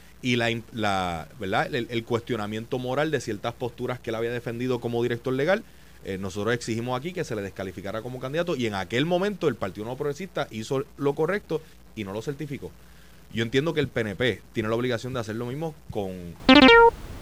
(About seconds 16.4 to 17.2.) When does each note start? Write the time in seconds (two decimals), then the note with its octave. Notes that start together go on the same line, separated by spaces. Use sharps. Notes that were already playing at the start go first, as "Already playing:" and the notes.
16.49 C4
16.55 D4
16.62 C4
16.68 A#4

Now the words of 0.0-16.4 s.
y la, ¿verdad? El, cuestionamiento moral de ciertas posturas que él había defendido como director legal, eh, nosotros exigimos aquí que se le descalificara como candidato y en aquel momento el Partido No Progresista hizo lo correcto y no lo certificó. Yo entiendo que el PNP tiene la obligación de hacer lo mismo con,